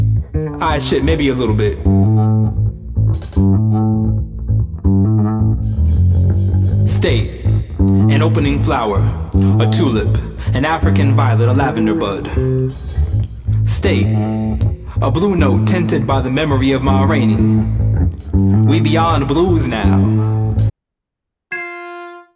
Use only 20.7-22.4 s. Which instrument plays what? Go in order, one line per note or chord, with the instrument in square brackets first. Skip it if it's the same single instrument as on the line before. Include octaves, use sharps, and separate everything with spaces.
[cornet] F4 [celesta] G#6 C7 E7